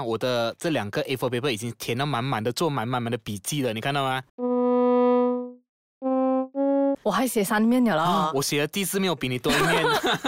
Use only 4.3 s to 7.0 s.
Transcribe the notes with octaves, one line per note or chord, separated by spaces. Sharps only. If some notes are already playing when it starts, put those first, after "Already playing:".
B3
C4
C#4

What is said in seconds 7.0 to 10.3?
我还写三面了啦。我写的第四面我比你多一面。